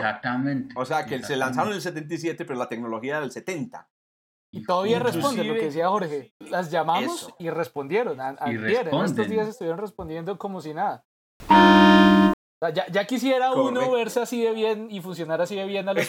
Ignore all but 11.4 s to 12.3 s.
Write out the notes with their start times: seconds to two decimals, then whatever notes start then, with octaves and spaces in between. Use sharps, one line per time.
11.50 G2 D#4 F4 A#5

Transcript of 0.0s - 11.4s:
Exactamente. O sea, que exactamente. se lanzaron en el 77, pero la tecnología del 70. Y todavía responden lo que decía Jorge. Las llamamos Eso. y respondieron. A, a Y ayer, en estos responden. días estuvieron respondiendo como si nada.